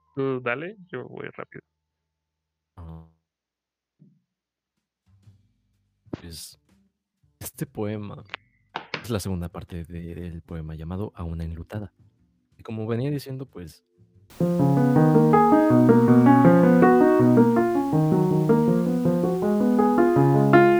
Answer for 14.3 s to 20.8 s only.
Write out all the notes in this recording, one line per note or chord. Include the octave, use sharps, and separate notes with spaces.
F3
C#3
B3
D#3
A#3
G#4
D#4
B2
A#3
B2
C#4
F3
B3
F#4
D#4
B2
A#3
F4
C#4
D#3
F#3
D#3
A#3
F3
B3
F3
F#4
G#3
B3
G#4
F4
C#3
G#3
F4